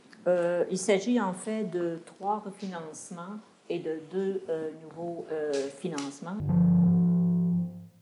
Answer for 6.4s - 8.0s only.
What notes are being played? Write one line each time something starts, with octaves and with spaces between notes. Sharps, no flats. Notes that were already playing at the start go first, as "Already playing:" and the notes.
Already playing: G2 D3
F3
G#2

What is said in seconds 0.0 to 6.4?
Euh, il s'agit en fait de trois refinancements et de deux euh, nouveaux euh, financements.